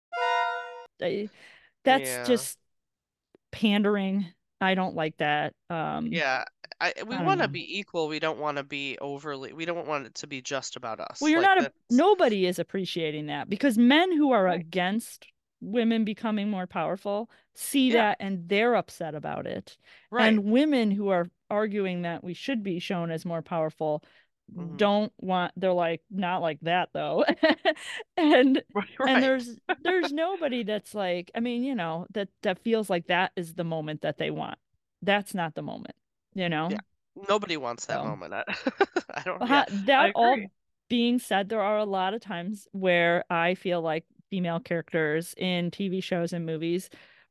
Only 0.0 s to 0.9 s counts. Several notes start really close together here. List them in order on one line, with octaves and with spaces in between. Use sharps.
F5 B4 A#5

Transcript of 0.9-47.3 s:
I, that's Yeah. just pandering. I don't like that. Um, Yeah. I we want to be equal. We don't want to be overly. We don't want it to be just about us. Well, you're Like not a, nobody is appreciating that because men who are Right. against women becoming more powerful see Yeah. that and they're upset about it. right. And women who are arguing that we should be shown as more powerful Mhm. don't want they're like not like that though. And Right. and there's there's nobody that's like I mean, you know, that that feels like that is the moment that they want. That's not the moment, you know? Yeah. Nobody wants that So- moment. I, I don't. Ha- Yeah. that all being said, there are a lot of times where I feel like female characters in TV shows and movies